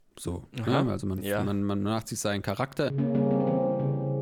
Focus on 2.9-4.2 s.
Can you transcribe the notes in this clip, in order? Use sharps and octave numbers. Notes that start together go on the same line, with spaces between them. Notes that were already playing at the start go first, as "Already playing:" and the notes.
Already playing: C#3
A#3 C#4
G3 A#3 C#4
C4
C#4
E3 C4
C#3